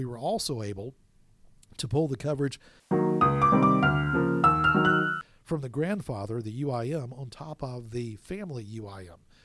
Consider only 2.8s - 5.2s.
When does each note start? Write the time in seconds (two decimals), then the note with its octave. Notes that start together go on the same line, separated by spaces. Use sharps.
2.91 D#3 F#3 A#3
3.21 C#2 D#6
3.42 D6
3.52 C3 D#3 G3 C4
3.63 D6
3.82 D2 F6
4.13 C#3 F3 A#3
4.44 D#2 E6
4.64 F6
4.74 D#3 F#3
4.85 F#6